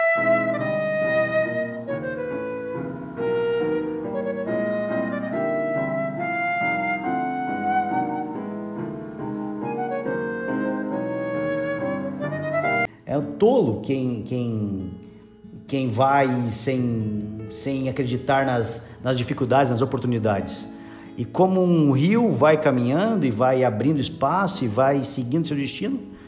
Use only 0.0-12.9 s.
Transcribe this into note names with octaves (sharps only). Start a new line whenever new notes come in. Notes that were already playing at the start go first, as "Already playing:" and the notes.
Already playing: E5
E2 B2 G#3 C4 D#4
D5
D2 D3 G3 D#5
F1 E2 B2 G3
A#2 F3 A#3
D#2 C#3 F3 C#5
C5
B4
A2 E3 A3 C#4
F1 D#2 C#3 F3
B1 A2 F#3 A#4
F1 D#2 D#3 F#3 B3
A2 E3 G3 A#3
C#5
C#5
C#5
C2 A#2 F3 G#3 D#5
C2 A#2 G3 C4
D5
D#5
D3 F3 A#3 D#4 G4 E5
E1 D2 D3 G3 C4
A1 A2 F3 F5
F2 C3 D#3 G3
D3 F3 A3 C4 F#5
G2 E3 G#3 B3
C3 D#3 F#3 A#3 D4
A2 E3 G#3 B3 E4
D#2 C#3 F3 A3
C#2 C3 D#3 G#3
C#3 F3 A#3 D4 G#5
F#5
C#5
D#2 C#3 F#3 A#3 C#4 C5
C2 C3 D#3 G#3 C4
E2 B2 F#3 B3 D#4 C#5
E1 D#2 D#3
A1 G2 D3 G3 C4
G1 F#2 D3 D5
D#5
D#5
E5
B2 G3 A#3 D#4 G4 F5